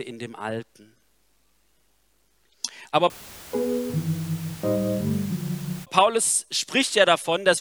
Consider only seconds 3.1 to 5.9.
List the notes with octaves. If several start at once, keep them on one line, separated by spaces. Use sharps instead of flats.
B3 G#4 B4
G2 D#3 E3
C#2 A2 G3 D#4 C5 D#5
G2 D3 G3 A3
D3 F3 F#3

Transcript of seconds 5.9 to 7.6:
Paulus spricht ja davon, dass